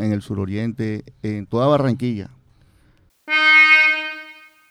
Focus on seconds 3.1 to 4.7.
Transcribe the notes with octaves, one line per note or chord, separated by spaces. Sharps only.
D#4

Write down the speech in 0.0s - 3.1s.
en el suroriente, en toda Barranquilla.